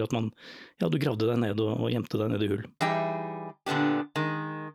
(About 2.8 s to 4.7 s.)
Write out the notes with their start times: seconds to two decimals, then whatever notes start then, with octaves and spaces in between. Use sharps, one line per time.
2.81 E3 G3 D#4 G#4 G5
3.66 A#2 D3 B3 D4 G4
4.16 D#3 G#3